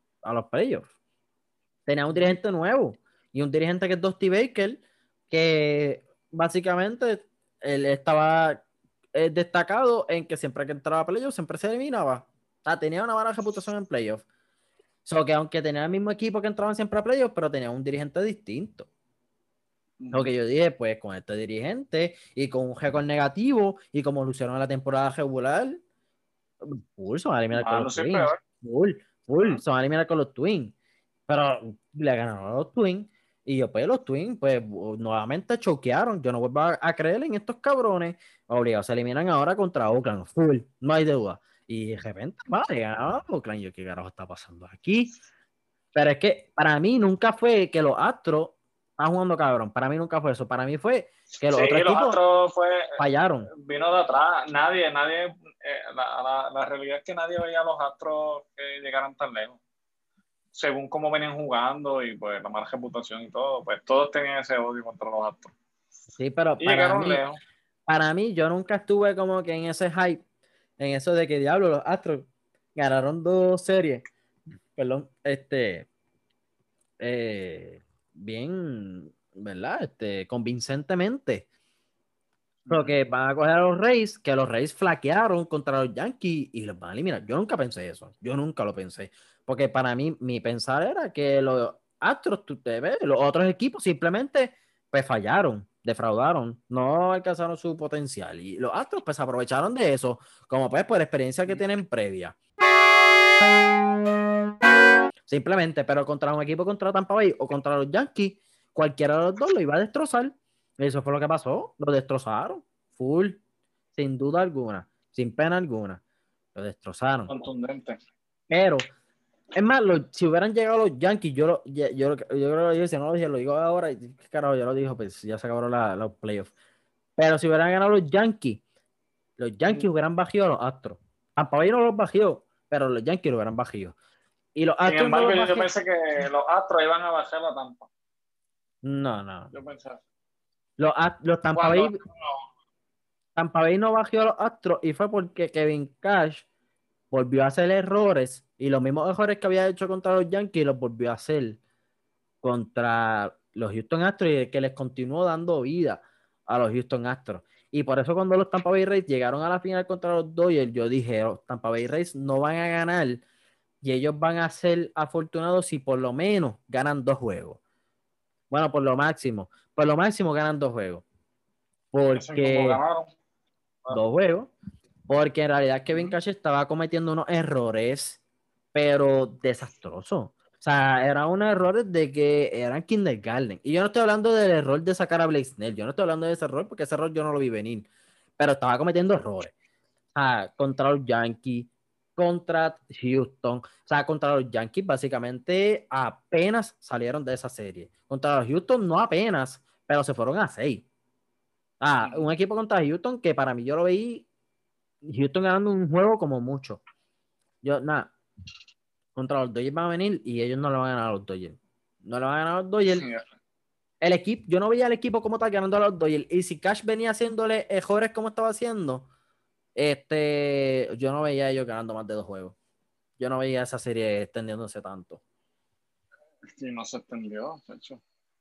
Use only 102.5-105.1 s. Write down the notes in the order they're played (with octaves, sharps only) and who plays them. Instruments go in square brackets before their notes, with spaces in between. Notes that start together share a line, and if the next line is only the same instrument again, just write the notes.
[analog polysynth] F#4 D5 E5 [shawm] G#4 [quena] C#6
[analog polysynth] G#3 [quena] G5
[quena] D#5
[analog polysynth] A#3 C#4 F#4 [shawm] B4 [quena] G6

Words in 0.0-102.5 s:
a los playoffs. Tenían un dirigente nuevo y un dirigente que es Dusty Baker, que básicamente él estaba eh, destacado en que siempre que entraba a playoffs siempre se eliminaba. O tenía una mala reputación en playoffs. So que aunque tenía el mismo equipo que entraban siempre a playoffs, pero tenía un dirigente distinto. Lo que yo dije, pues con este dirigente y con un récord negativo y como lucieron en la temporada regular, full, son a eliminar con ah, los Twins. Full, full, son a eliminar con los Twins. Pero le ganaron a los Twins. Y yo, pues los Twins, pues nuevamente choquearon. Yo no vuelvo a, creer en estos cabrones. Obligados, se eliminan ahora contra Oakland. Full, no hay duda. Y de repente, vale, Oakland. Yo, ¿qué carajo está pasando aquí? Pero es que para mí nunca fue que los Astros está jugando cabrón. Para mí nunca fue eso. Para mí fue que los otros equipos fue, fallaron. Vino de atrás. Nadie, nadie, eh, la, la, la, realidad es que nadie veía a los Astros que llegaran tan lejos. Según cómo venían jugando y pues la mala reputación y todo, pues todos tenían ese odio contra los Astros. Sí, pero para mí, para mí, yo nunca estuve como que en ese hype, en eso de que diablo, los Astros ganaron dos series, perdón, este, eh, bien, ¿verdad? Este, convincentemente. Lo que van a coger a los Reyes, que los Reyes flaquearon contra los Yankees y los van a eliminar. Yo nunca pensé eso. Yo nunca lo pensé. Porque para mí, mi pensar era que los Astros, tú te ves, los otros equipos simplemente pues fallaron, defraudaron, no alcanzaron su potencial. Y los Astros pues aprovecharon de eso, como pues por experiencia que tienen previa.